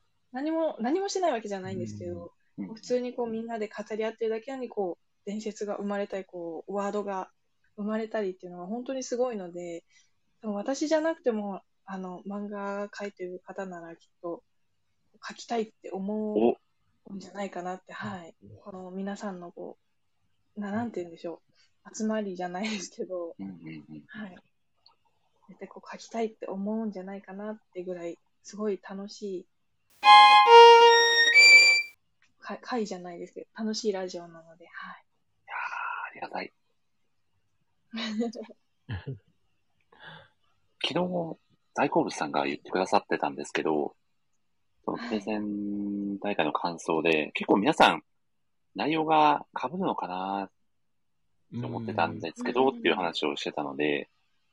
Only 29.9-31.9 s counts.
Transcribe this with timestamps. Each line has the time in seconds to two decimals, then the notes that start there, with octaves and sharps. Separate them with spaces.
30.04 G#5 C6
30.48 A#4
30.88 A#6
31.35 D7